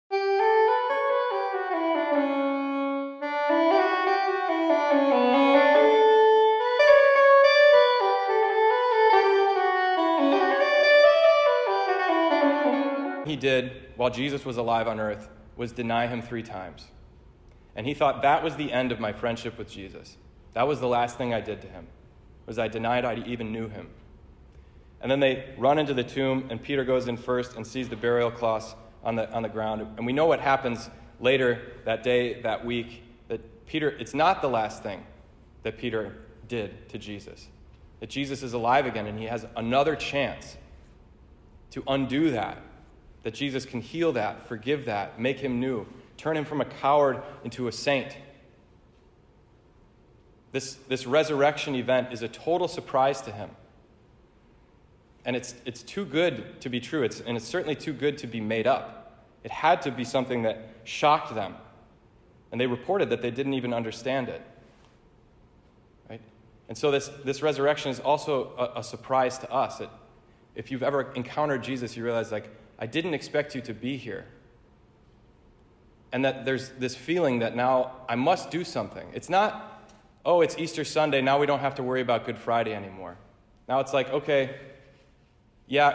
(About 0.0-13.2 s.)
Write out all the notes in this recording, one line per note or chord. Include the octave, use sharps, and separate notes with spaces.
G4
A4
B4
C#5
B4
G4
F#4
F#4
E4
D4
D4
C#4
D4
E4
G4
F#4
G4
F#4
E4
D4
C#4
B3
C#4
D4
A4
B4
D5
C#5
C#5
D5
B4
G4
A4
G4
A4
B4
A4
A4
G4
G4
F#4
E4
C#4
G4
F#4
C#5
D5
D5
E5
D5
B4
G4
F#4
F#4
E4
D4
C#4
D4
B3
C#4
C#4
F#4